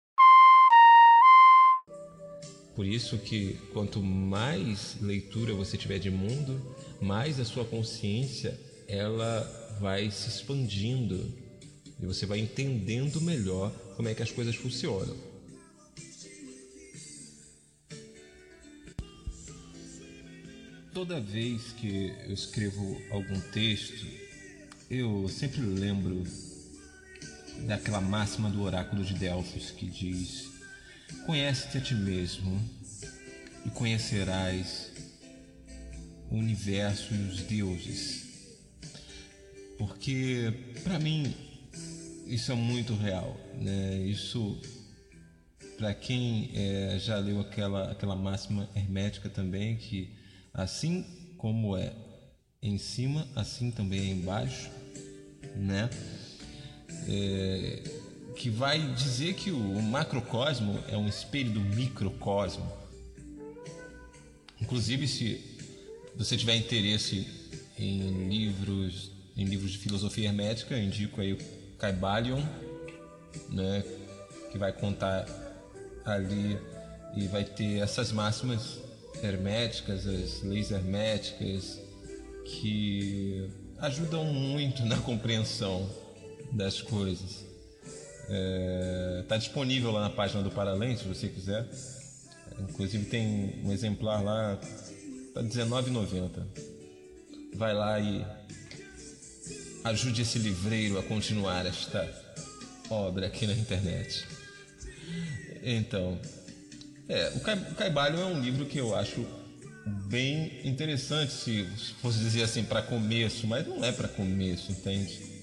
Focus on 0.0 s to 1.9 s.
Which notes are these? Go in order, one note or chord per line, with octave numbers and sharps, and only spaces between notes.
C6
A#5
C6